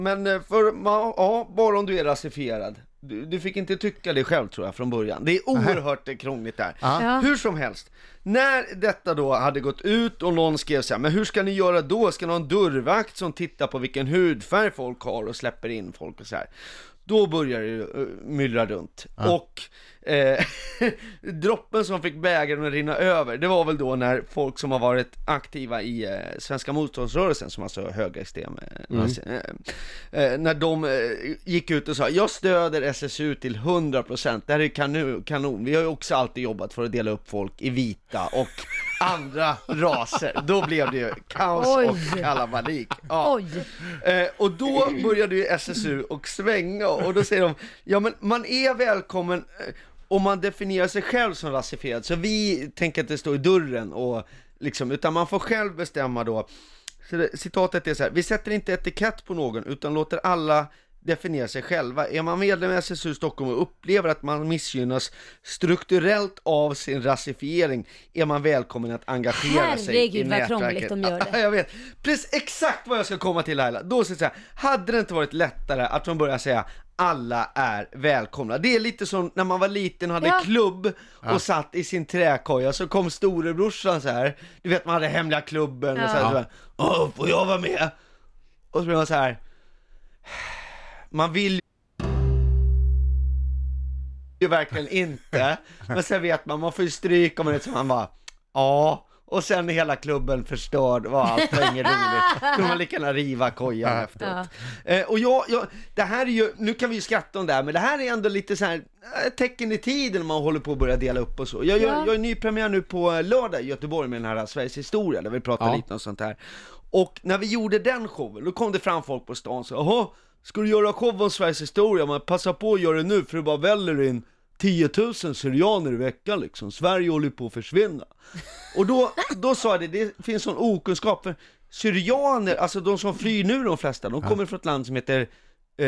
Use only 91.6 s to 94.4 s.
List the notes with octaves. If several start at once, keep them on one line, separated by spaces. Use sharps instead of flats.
C2 C4